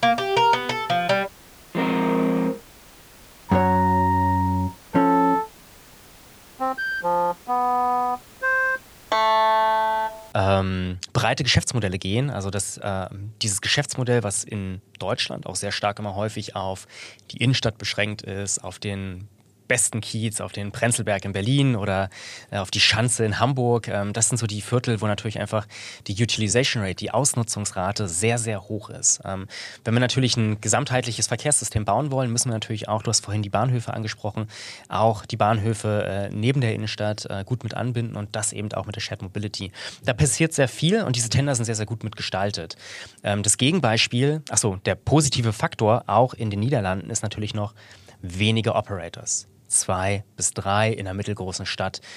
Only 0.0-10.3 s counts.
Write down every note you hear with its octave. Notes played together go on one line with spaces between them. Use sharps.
A#3
G4
A#4
B3
A4
F3
G3
F3 G#3 C4 A#4
F#2 F#3 C#5 A#5
F3 C#4 A4
C4
G6
F3
B3
C5
A3